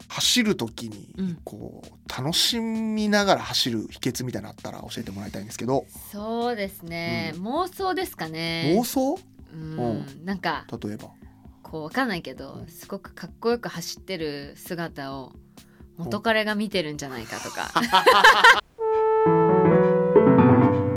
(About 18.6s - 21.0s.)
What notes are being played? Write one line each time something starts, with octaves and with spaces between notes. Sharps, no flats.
A4
E3
F#3
E3
F#3 B4
A3
C3
B2
A2
G2